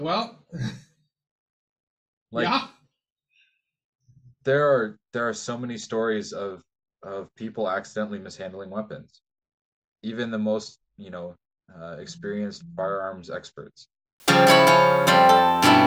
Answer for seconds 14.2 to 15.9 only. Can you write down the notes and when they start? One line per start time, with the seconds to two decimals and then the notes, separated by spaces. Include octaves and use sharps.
14.28 C#3 F3 G3
14.47 F3 E4 C#5 B5
14.67 F3 C#4
15.07 F2 G3 C5
15.29 A4
15.62 G2 B2 C#4 E4 E5